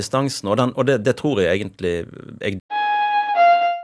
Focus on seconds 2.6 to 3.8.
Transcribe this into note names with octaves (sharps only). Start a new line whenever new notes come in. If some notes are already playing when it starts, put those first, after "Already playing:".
G#5
F5